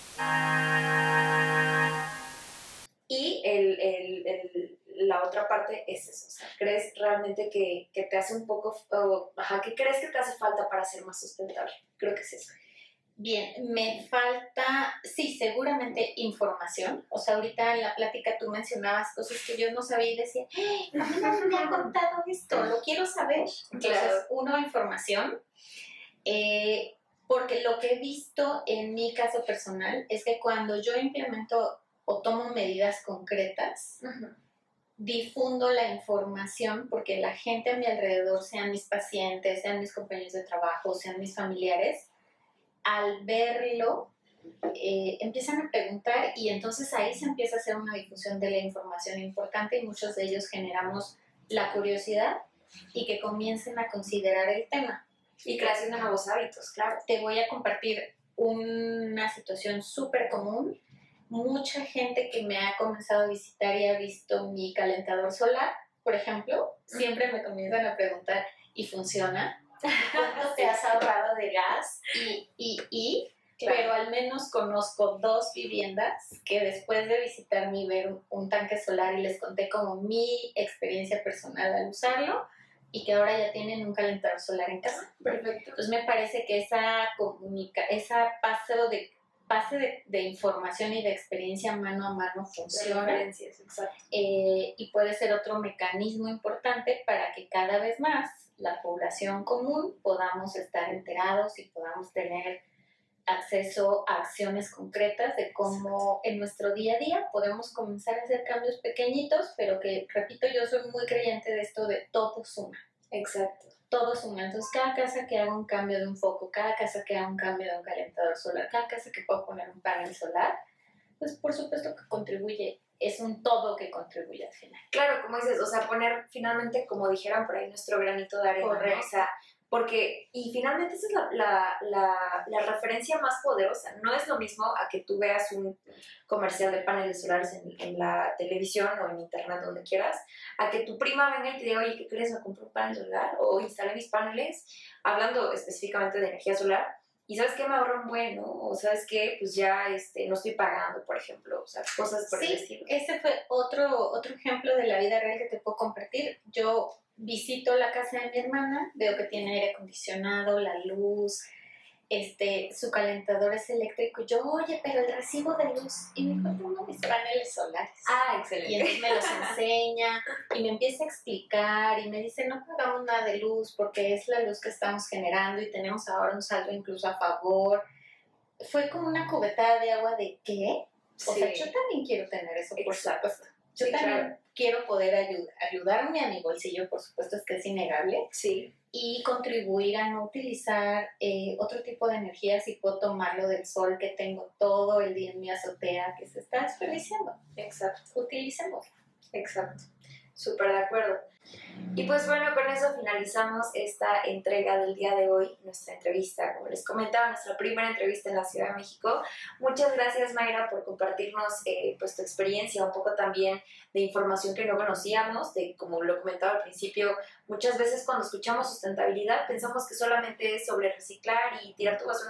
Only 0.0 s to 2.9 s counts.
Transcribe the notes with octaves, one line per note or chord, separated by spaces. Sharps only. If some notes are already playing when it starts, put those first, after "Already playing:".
D#3 C4 G#5 A#5 G6